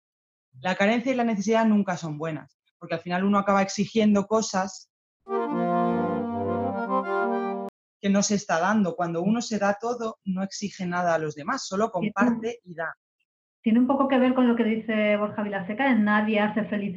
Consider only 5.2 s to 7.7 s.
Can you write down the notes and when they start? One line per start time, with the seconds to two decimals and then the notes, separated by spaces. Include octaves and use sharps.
5.29 A#3 G4
5.37 F4
5.45 D4
5.49 F3 A#3 F4
5.68 A#3
5.87 G2
6.07 A#3
6.26 G2
6.45 F3 A#3 F4
6.59 G3 C4
6.73 A#3 A#4
6.83 G3
6.88 C4 C5
7.03 G3 F4 F5
7.22 A#3
7.31 G4 G5
7.41 G3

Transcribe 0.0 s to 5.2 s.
la carencia y la necesidad nunca son buenas porque al final uno acaba exigiendo cosas